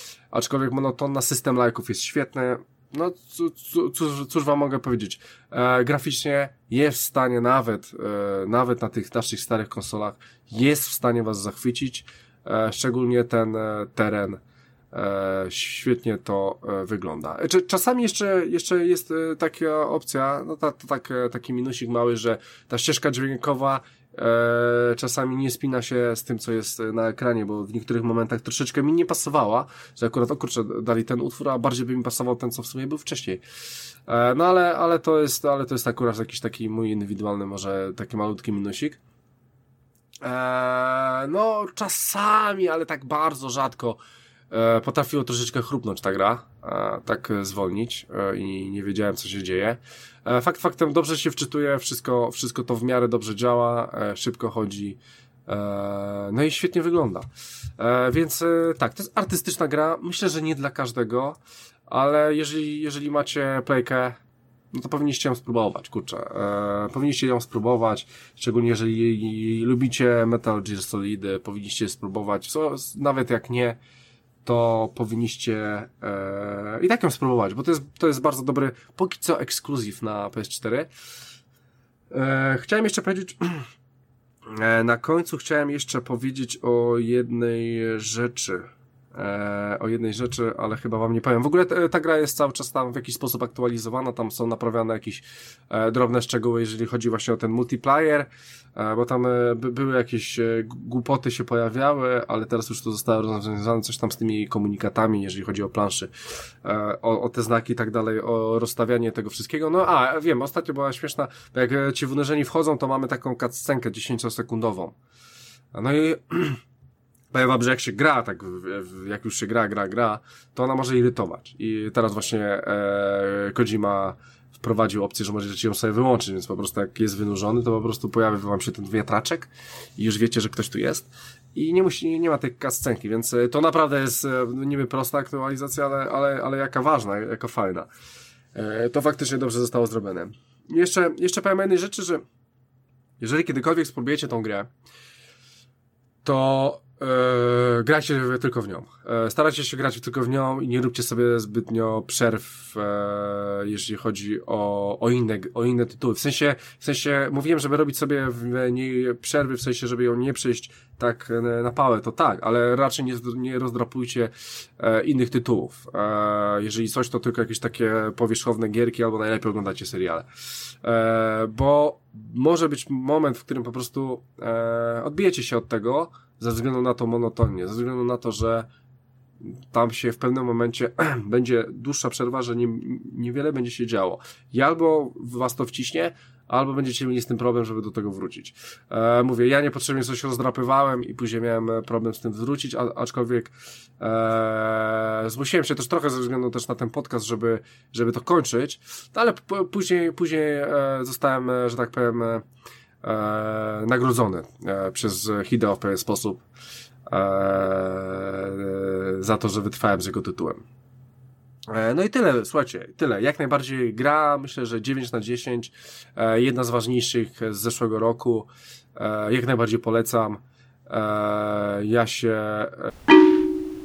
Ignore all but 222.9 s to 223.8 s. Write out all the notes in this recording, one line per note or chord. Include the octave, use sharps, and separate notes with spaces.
D4 D#4 F#4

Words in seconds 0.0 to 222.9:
aczkolwiek monotonna, system lajków jest świetny, no cóż, cóż wam mogę powiedzieć, graficznie jest w stanie nawet, nawet na tych naszych starych konsolach, jest w stanie was zachwycić, szczególnie ten teren, świetnie to e, wygląda. Czasami jeszcze, jeszcze jest taka opcja, no ta, to tak, taki minusik mały, że ta ścieżka dźwiękowa e, czasami nie spina się z tym, co jest na ekranie, bo w niektórych momentach troszeczkę mi nie pasowała, że akurat, o kurczę, dali ten utwór, a bardziej by mi pasował ten, co w sumie był wcześniej. E, no ale, ale to jest, ale to jest akurat jakiś taki mój indywidualny, może taki malutki minusik. E, no, czasami, ale tak bardzo rzadko e, potrafiło troszeczkę chrupnąć ta gra, e, tak zwolnić e, i nie wiedziałem, co się dzieje. Fakt faktem dobrze się wczytuje, wszystko, wszystko to w miarę dobrze działa, szybko chodzi, no i świetnie wygląda. Więc tak, to jest artystyczna gra, myślę, że nie dla każdego, ale jeżeli, jeżeli macie playkę, no to powinniście ją spróbować, kurczę. E, powinniście ją spróbować, szczególnie jeżeli lubicie Metal Gear Solid, powinniście spróbować, co, nawet jak nie, to powinniście e, i tak ją spróbować, bo to jest, to jest bardzo dobry, póki co ekskluzyw na PS4. E, chciałem jeszcze powiedzieć, e, na końcu chciałem jeszcze powiedzieć o jednej rzeczy. E, o jednej rzeczy, ale chyba wam nie powiem. W ogóle ta, ta gra jest cały czas tam w jakiś sposób aktualizowana, tam są naprawiane jakieś e, drobne szczegóły, jeżeli chodzi właśnie o ten multiplayer, e, bo tam e, by, były jakieś e, głupoty się pojawiały, ale teraz już to zostało rozwiązane coś tam z tymi komunikatami, jeżeli chodzi o planszy, e, o, o te znaki i tak dalej, o rozstawianie tego wszystkiego. No a, wiem, ostatnio była śmieszna, jak ci wynurzeni wchodzą, to mamy taką cutscenkę 10-sekundową. No i powiem wam, że jak się gra, tak jak już się gra, gra, gra, to ona może irytować. I teraz właśnie e, Kojima wprowadził opcję, że możecie ją sobie wyłączyć, więc po prostu jak jest wynurzony, to po prostu pojawia wam się ten wiatraczek i już wiecie, że ktoś tu jest. I nie musi, nie ma tej kascenki, więc e, to naprawdę jest e, niby prosta aktualizacja, ale, ale, ale jaka ważna, jaka fajna. E, to faktycznie dobrze zostało zrobione. Jeszcze, jeszcze powiem jednej rzeczy, że jeżeli kiedykolwiek spróbujecie tą grę, to e, grajcie tylko w nią. E, starajcie się grać tylko w nią i nie róbcie sobie zbytnio przerw, e, jeśli chodzi o, o, inne, o inne tytuły. W sensie, w sensie mówiłem, żeby robić sobie w niej przerwy, w sensie, żeby ją nie przejść tak na pałę, to tak, ale raczej nie, nie rozdrapujcie innych tytułów. Jeżeli coś, to tylko jakieś takie powierzchowne gierki, albo najlepiej oglądacie seriale. Bo może być moment, w którym po prostu e, odbijecie się od tego, ze względu na to monotonię, ze względu na to, że tam się w pewnym momencie będzie dłuższa przerwa, że nie, niewiele będzie się działo. I albo was to wciśnie, albo będziecie mieli z tym problem, żeby do tego wrócić. E, mówię, ja niepotrzebnie coś rozdrapywałem i później miałem problem z tym wrócić, a, aczkolwiek e, zmusiłem się też trochę ze względu też na ten podcast, żeby, żeby to kończyć, no, ale później, później e, zostałem, e, że tak powiem, e, e, nagrodzony e, przez Hideo w pewien sposób e, za to, że wytrwałem z jego tytułem. E, no i tyle, słuchajcie, tyle. Jak najbardziej gra, myślę, że 9 na 10, e, jedna z ważniejszych z zeszłego roku, e, jak najbardziej polecam. Ja się